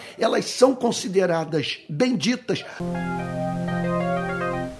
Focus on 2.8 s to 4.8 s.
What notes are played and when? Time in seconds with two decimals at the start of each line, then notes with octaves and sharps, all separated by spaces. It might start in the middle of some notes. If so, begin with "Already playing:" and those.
Already playing: C3 F3
2.95 F5 G#5
3.19 D#5 G5
3.68 C3 F3 D#5 G5
3.84 C5 D#5
4.00 C#5 F5
4.16 D#5 G5
4.28 C#5 F5
4.40 C5 D#5
4.53 D#5 G5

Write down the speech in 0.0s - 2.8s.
Elas são consideradas benditas